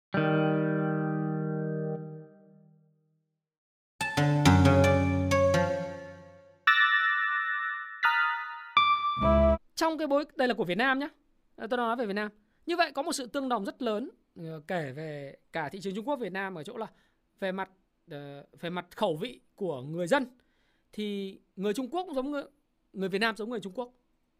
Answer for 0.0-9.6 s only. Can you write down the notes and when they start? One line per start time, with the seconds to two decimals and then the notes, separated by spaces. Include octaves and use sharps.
0.14 D#3 G3
4.01 A5
4.17 D3
4.45 F#2
4.65 C#3
4.84 D5
5.31 C#5
5.54 F3
6.67 D6 E6 F#6 A6 A#6
8.03 A#5 D#6 F6 F#6 A6 B6
8.77 D6
9.17 C#2 E4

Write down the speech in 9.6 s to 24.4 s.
trong cái bối, đây là của Việt Nam nhé. Ờ, tôi nói về Việt Nam. Như vậy có một sự tương đồng rất lớn ờ, kể về cả thị trường Trung Quốc, Việt Nam ở chỗ là về mặt về mặt khẩu vị của người dân thì người Trung Quốc cũng giống người, người Việt Nam giống người Trung Quốc.